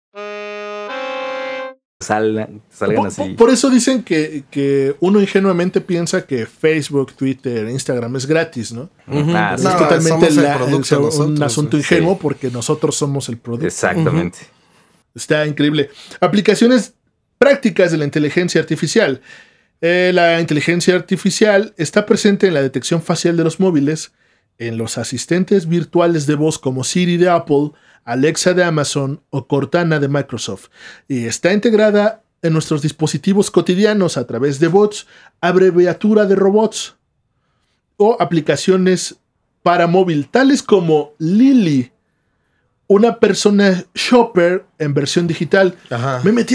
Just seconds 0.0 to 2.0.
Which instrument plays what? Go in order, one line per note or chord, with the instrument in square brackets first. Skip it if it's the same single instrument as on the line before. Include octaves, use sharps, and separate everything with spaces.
[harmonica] G#3
C4 C#4 C5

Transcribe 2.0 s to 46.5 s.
salgan, te salgan Por, así. por- eso dicen que, que uno ingenuamente piensa que Facebook, Twitter, Instagram es gratis, ¿no? Ah, es No, totalmente somos el la- producto el- un asunto sí. ingenuo porque nosotros somos el producto. Exactamente. Está increíble. Aplicaciones prácticas de la inteligencia artificial. Eh, la inteligencia artificial está presente en la detección facial de los móviles, en los asistentes virtuales de voz como Siri de Apple, Alexa de Amazon o Cortana de Microsoft, y está integrada en nuestros dispositivos cotidianos a través de bots, abreviatura de robots o aplicaciones para móvil, tales como Lily, una persona shopper en versión digital. Ajá. Me metí